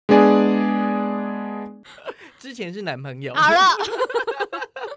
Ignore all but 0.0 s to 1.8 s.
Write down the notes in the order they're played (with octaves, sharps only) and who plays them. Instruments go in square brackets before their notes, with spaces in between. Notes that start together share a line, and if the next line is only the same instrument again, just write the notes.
[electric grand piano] G#3 B3 D4 G#4 D5 G#5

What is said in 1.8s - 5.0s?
之前是男朋友。好了。